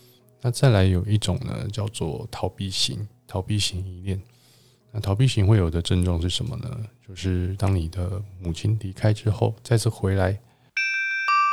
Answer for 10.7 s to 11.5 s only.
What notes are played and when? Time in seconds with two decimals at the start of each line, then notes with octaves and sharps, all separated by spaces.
10.77 G6 D7 E7
10.94 G6
11.11 G6
11.28 D6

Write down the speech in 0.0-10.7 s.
那再来有一种呢，叫做逃避型，逃避型依恋。逃避型会有的症状是什么呢？就是当你的母亲离开之后，再次回来，